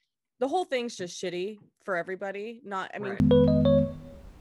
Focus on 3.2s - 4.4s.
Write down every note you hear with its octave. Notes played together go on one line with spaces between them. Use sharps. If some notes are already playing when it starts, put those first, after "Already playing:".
Already playing: F2 D#3 G#3 B3
B4
D#5
C#5